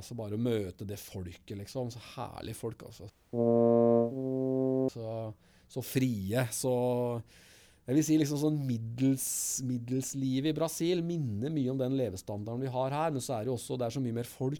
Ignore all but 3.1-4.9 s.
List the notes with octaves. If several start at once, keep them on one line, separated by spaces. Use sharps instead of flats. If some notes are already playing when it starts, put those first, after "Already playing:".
A#2
C3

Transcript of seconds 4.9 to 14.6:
Så, så frie. Så jeg vil si liksom sånn middels, middelslivet i Brasil minner mye om den levestandarden vi har her. Men så er det jo også det er så mye mer folk.